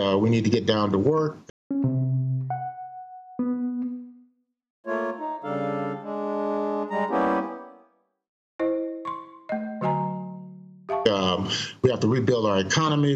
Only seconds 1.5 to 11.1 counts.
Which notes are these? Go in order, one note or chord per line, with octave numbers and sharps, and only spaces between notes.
C#4
C3
F#5
B3
A3 A#3 F4 C#5
D#4
C#3 G3 D4 A4 F5
G#3 D4
G3 G#3 A#5
G3 A#3 B3 C#4 E4 G4
E4 C5 D#5
C6 C#6
A3 D#5
D3 F#3 F#4 D#5 G#5 A#5
G4 E5 F5 A5 C#6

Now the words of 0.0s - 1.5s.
Uh, we need to get down to work.